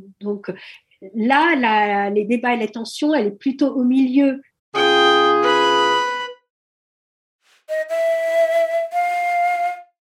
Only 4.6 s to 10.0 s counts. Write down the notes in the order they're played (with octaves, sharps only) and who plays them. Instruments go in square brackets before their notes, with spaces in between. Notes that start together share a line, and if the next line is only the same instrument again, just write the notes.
[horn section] C#3 F4 G#4 [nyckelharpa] G5
[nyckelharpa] B4 B5
[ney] D#5
E5
F5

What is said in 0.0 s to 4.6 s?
donc Là, les débats et les tensions, elle est plutôt au milieu,